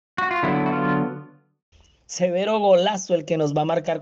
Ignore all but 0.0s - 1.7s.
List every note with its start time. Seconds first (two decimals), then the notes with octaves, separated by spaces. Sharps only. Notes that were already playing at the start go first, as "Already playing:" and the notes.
0.18 F#4
0.31 F4
0.43 D3 F#3 B3 E4
0.66 F#4
0.72 F4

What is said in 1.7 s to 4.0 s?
severo golazo el que nos va a marcar